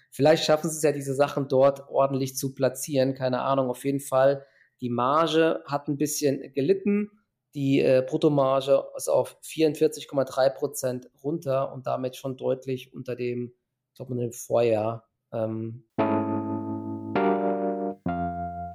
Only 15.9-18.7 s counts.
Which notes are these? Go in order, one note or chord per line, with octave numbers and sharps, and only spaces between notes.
G#2 A3 C#4 E4 A5 D#6
G3 D4 F#4 A#4 D5 F5
F2 F5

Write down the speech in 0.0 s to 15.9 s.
Vielleicht schaffen sie es ja, diese Sachen dort ordentlich zu platzieren. Keine Ahnung, auf jeden Fall. Die Marge hat ein bisschen gelitten. Die äh, Bruttomarge ist auf 44,3 Prozent runter und damit schon deutlich unter dem, ich glaube, unter dem Vorjahr. Ähm,